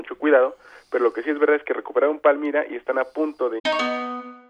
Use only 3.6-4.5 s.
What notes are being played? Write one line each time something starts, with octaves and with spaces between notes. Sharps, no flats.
D#4
C#5
B3